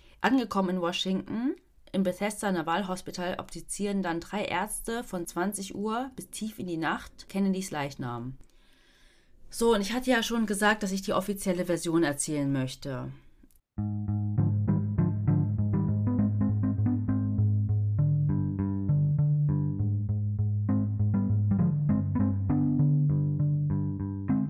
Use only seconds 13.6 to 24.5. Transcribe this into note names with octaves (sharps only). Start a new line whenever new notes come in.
G#2
G#2
G#2 D3 F3
G#2 D#3 G3
G#2 D3 F3
G#2 D3 F3
G#2
D#3 G3
G#2
B3
G#2 G#3 C4
G#3 C4
G#2
G#3 C4
G#2
B3 D4
G#2 G#3 C4
G#2
G#2
D3
G2
G2
D3
D3
G2
G#2
G#2
G#2
G#2 G#3 C4
G#2
G3 B3
G#2
G3
D3 F3 G#3
G2 G#3 C4
B3
G2 G#3 C4
D3 B3 D4
D3
G2
D3
G2
G2
D3 G#3 C4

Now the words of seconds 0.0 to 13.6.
Angekommen in Washington, im Bethesda Naval Hospital obduzieren dann drei Ärzte von 20 Uhr bis tief in die Nacht Kennedys Leichnam. So, und ich hatte ja schon gesagt, dass ich die offizielle Version erzählen möchte